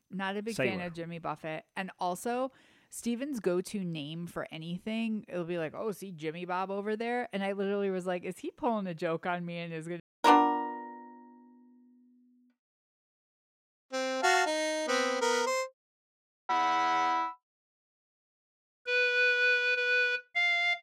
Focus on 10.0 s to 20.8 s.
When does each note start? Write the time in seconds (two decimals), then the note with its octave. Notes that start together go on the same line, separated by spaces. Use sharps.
10.24 B3 D4 F4 A#4
13.93 C4
14.23 F#4 F5 A5
14.46 D#4
14.88 B3 C4
15.21 B3 A#4
15.47 C5
16.50 F#5 B5 E6
18.87 B4
19.76 B4
20.35 F5